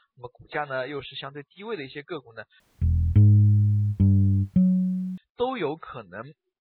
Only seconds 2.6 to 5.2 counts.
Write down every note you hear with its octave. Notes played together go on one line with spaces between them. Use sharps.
E1
G#2
G2
F#3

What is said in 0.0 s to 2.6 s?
那么股价呢又是相对低位的一些个股呢，